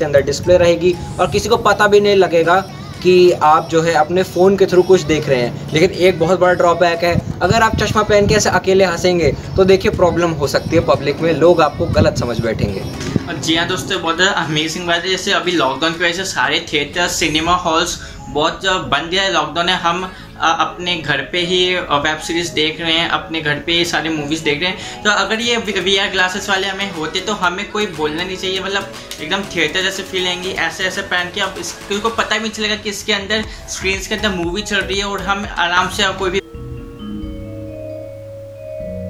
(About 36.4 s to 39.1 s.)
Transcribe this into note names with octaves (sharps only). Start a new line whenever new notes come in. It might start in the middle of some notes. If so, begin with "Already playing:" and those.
Already playing: E4 A#4
B2 C#4
B2
A#2 C#4
G#2 D#4
F#2
G#2 C#5
E5
E5
D#5
C#5
D#5
C#5
F#2 B4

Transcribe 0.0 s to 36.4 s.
अंदर डिस्प्ले रहेगी और किसी को पता भी नहीं लगेगा कि आप जो है अपने फ़ोन के थ्रू कुछ देख रहे हैं। लेकिन एक बहुत बड़ा ड्रॉबैक है, अगर आप चश्मा पहन के ऐसे अकेले हंसेंगे तो देखिए प्रॉब्लम हो सकती है पब्लिक में, लोग आपको गलत समझ बैठेंगे। जी हाँ दोस्तों, बहुत अमेजिंग बात है, जैसे अभी लॉकडाउन की वजह से सारे थिएटर सिनेमा हॉल्स बहुत बंद गया है लॉकडाउन है, हम अपने घर पे ही वेब सीरीज़ देख रहे हैं अपने घर पे ही सारे मूवीज़ देख रहे हैं। तो अगर ये वी आर ग्लासेस वाले हमें होते तो हमें कोई बोलना नहीं चाहिए मतलब एकदम थिएटर जैसे फील आएँगी ऐसे ऐसे पहन के। अब इसको पता भी चलेगा कि इसके अंदर स्क्रीन के अंदर मूवी चल रही है और हम आराम से कोई भी